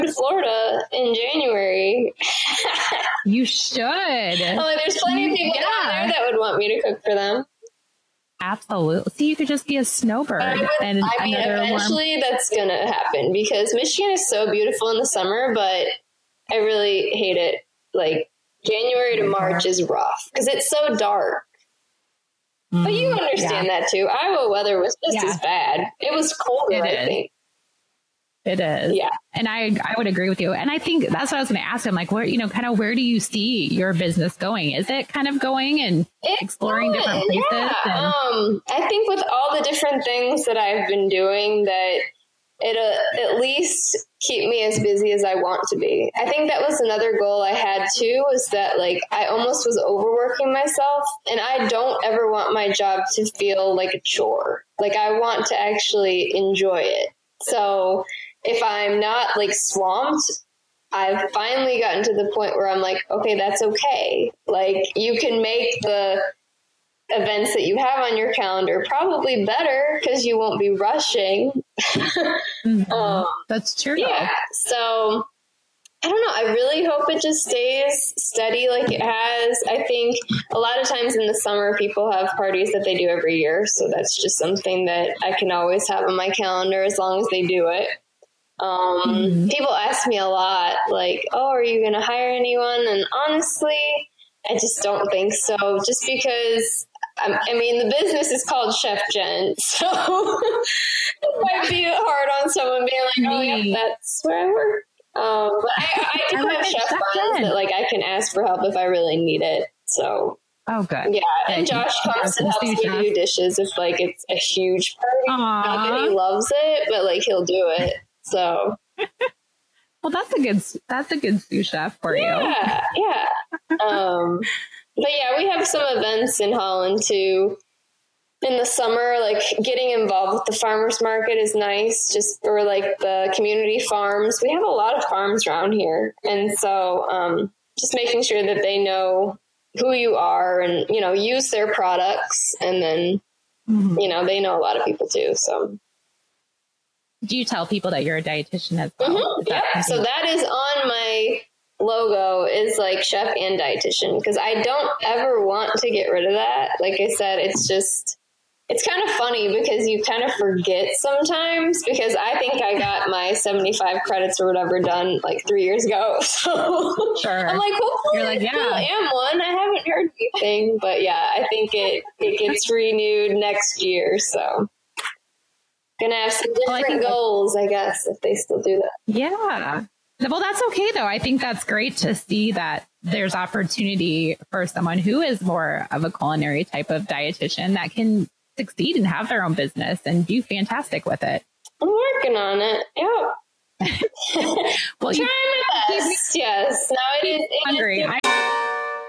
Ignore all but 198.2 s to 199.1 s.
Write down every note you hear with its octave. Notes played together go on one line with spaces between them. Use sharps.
A#4 C5 D5 F#5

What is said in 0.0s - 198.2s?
to Florida in January. you should. I'm like, there's plenty of people yeah. out there that would want me to cook for them. Absolutely. See, you could just be a snowbird. I, would, and I mean, eventually warm- that's going to happen because Michigan is so beautiful in the summer, but I really hate it. Like January to March is rough because it's so dark. But you Mm, understand yeah. that too. Iowa weather was just Yeah. as bad. It was colder, It I think. It is. Yeah. And I, I would agree with you. And I think that's what I was going to ask him. Like, where, you know, kind of where do you see your business going? Is it kind of going and It's exploring different places? Yeah. And, Um, I think with all the different things that I've been doing, that it'll at least keep me as busy as I want to be. I think that was another goal I had too. Was that like I almost was overworking myself, and I don't ever want my job to feel like a chore. Like I want to actually enjoy it. So if I'm not like swamped, I've finally gotten to the point where I'm like, okay, that's okay. Like you can make the events that you have on your calendar probably better because you won't be rushing. Mhm. Um, that's true. yeah. So I don't know. I really hope it just stays steady like it has. I think a lot of times in the summer, people have parties that they do every year. So that's just something that I can always have on my calendar as long as they do it. Um, Mhm. People ask me a lot, like, oh, are you going to hire anyone? And honestly, I just don't think so. Just because, um, I mean, the business is called Chef Jen, so it might be hard on someone being like, oh, yeah, that's where I work. Um, but I, I do I have chef friends that like I can ask for help if I really need it. So Oh, good. yeah, and Josh comes and helps me do dishes if like it's a huge party. Not that he loves it, but like he'll do it. So Well, that's a good, that's a good sous chef for you. yeah, yeah. Um, but yeah, we have some events in Holland too. In the summer, like getting involved with the farmers market is nice, just for like the community farms. We have a lot of farms around here, and so um, just making sure that they know who you are and you know use their products, and then Mhm. you know they know a lot of people too. So Do you tell people that you're a dietitian as well? Mhm, that yeah. So that is on my logo is like chef and dietitian because I don't ever want to get rid of that. Like I said, it's just it's kind of funny because you kind of forget sometimes because I think I got my 75 credits or whatever done like three years ago. So Sure. I'm like, hopefully You're like, yeah. I still am one. I haven't heard anything, but yeah, I think it, it gets renewed next year. So gonna have some I different think that- goals, I guess, if they still do that. Yeah. Well, that's okay though. I think that's great to see that there's opportunity for someone who is more of a culinary type of dietitian that can succeed and have their own business and do fantastic with it. I'm working on it. Yeah. Well, you Trying my best. Yes. No, it is. it is hungry. I